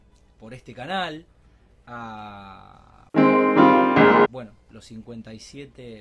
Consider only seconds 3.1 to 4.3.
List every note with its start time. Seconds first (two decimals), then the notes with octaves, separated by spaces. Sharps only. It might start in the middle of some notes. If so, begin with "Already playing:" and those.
3.14 D#3 G#3 C4
3.55 D#3 G3 C4 F4
3.96 A#1 A#2 G#3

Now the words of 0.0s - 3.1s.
por este canal a,